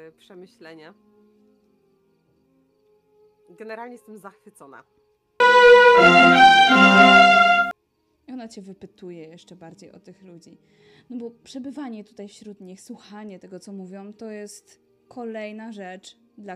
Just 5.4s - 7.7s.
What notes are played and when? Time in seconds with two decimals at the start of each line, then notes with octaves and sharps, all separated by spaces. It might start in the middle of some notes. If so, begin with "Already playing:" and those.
Already playing: B4
5.97 F3 C4 F5
6.35 G5
6.72 G3 C4 F5